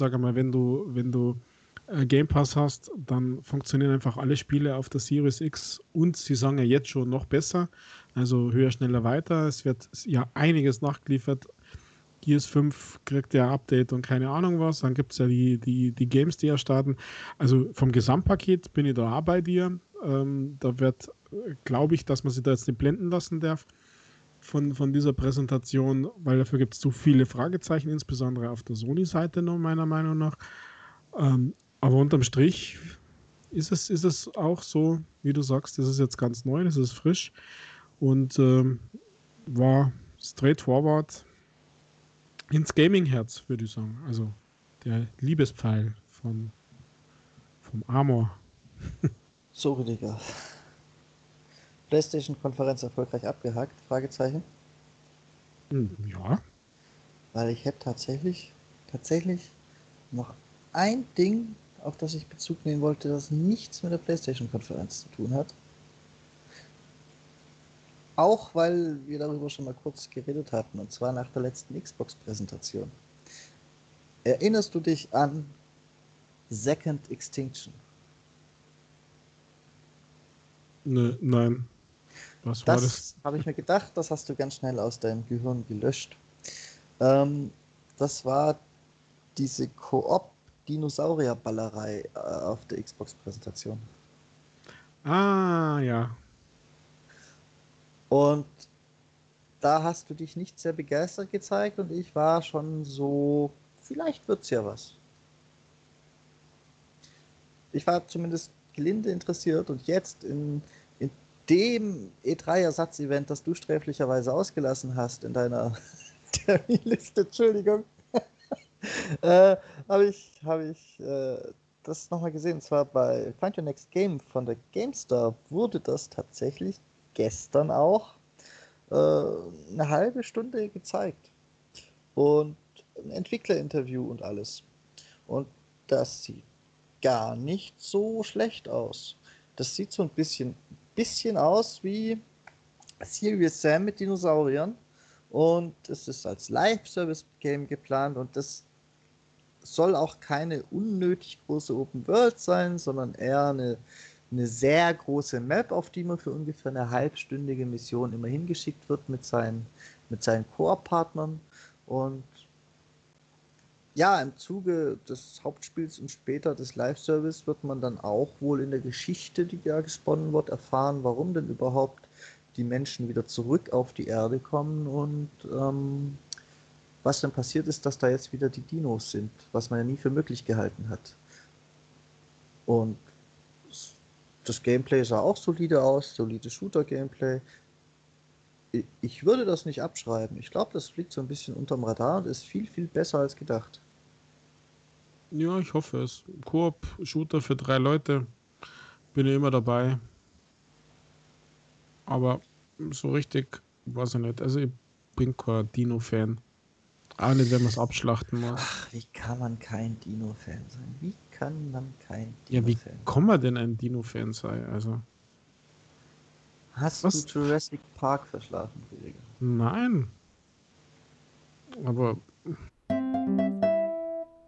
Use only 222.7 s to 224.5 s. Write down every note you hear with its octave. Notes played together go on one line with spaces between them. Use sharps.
C4 E5
F5
G3
E5
E4 E5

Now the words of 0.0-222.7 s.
sage mal, wenn du, wenn du äh, Game Pass hast, dann funktionieren einfach alle Spiele auf der Series X und sie sagen ja jetzt schon noch besser. Also höher, schneller, weiter. Es wird ja einiges nachgeliefert. Gears 5 kriegt ja Update und keine Ahnung was. Dann gibt es ja die, die, die Games, die ja starten. Also vom Gesamtpaket bin ich da auch bei dir. Ähm, da wird, glaube ich, dass man sich da jetzt nicht blenden lassen darf von, von dieser Präsentation, weil dafür gibt es zu viele Fragezeichen, insbesondere auf der Sony-Seite meiner Meinung nach. Ähm, aber unterm Strich ist es, ist es auch so, wie du sagst, das ist jetzt ganz neu, das ist frisch und ähm, war straightforward ins Gaming-Herz, würde ich sagen. Also der Liebespfeil von, vom Amor. so, Rüdiger. PlayStation-Konferenz erfolgreich abgehakt? Fragezeichen. Hm, ja. Weil ich hätte tatsächlich, tatsächlich noch ein Ding auf das ich Bezug nehmen wollte, das nichts mit der PlayStation-Konferenz zu tun hat. Auch weil wir darüber schon mal kurz geredet hatten, und zwar nach der letzten Xbox-Präsentation. Erinnerst du dich an Second Extinction? Ne, nein. Was war das? Das habe ich mir gedacht, das hast du ganz schnell aus deinem Gehirn gelöscht. Ähm, das war diese Koop Dinosaurierballerei äh, auf der Xbox-Präsentation. Ah, ja. Und da hast du dich nicht sehr begeistert gezeigt und ich war schon so, vielleicht wird's ja was. Ich war zumindest gelinde interessiert und jetzt in, in dem E3-Ersatzevent, das du sträflicherweise ausgelassen hast in deiner Terminliste, Entschuldigung, äh, habe ich, hab ich äh, das nochmal gesehen. Und zwar bei Find Your Next Game von der GameStar wurde das tatsächlich gestern auch äh, eine halbe Stunde gezeigt. Und ein Entwicklerinterview und alles. Und das sieht gar nicht so schlecht aus. Das sieht so ein bisschen, bisschen aus wie Serious Sam mit Dinosauriern. Und es ist als Live-Service-Game geplant und das soll auch keine unnötig große Open World sein, sondern eher eine, eine sehr große Map, auf die man für ungefähr eine halbstündige Mission immer hingeschickt wird mit seinen, mit seinen Koop-Partnern. Und ja, im Zuge des Hauptspiels und später des Live-Service wird man dann auch wohl in der Geschichte, die da gesponnen wird, erfahren, warum denn überhaupt die Menschen wieder zurück auf die Erde kommen und ähm, was dann passiert ist, dass da jetzt wieder die Dinos sind, was man ja nie für möglich gehalten hat. Und das Gameplay sah auch solide aus, solide Shooter-Gameplay. Ich würde das nicht abschreiben. Ich glaube, das fliegt so ein bisschen unterm Radar und ist viel, viel besser als gedacht. Ja, ich hoffe es. Koop-Shooter für drei Leute. Bin ja immer dabei. Aber so richtig weiß ich nicht. Also ich bin kein Dino-Fan. Wenn man es abschlachten muss. Ach, wie kann man kein Dino-Fan sein? Wie kann man kein Dino-Fan Ja, wie kann man denn ein Dino-Fan sein? Also. Hast Was? du Jurassic Park verschlafen, Kollege? Nein. Aber.